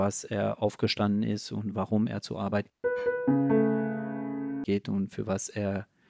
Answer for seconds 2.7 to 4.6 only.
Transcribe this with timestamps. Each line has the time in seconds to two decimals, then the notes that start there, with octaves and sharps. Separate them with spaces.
2.84 B4
3.06 B4
3.27 C#3
3.50 A3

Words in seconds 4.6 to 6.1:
geht und für was er,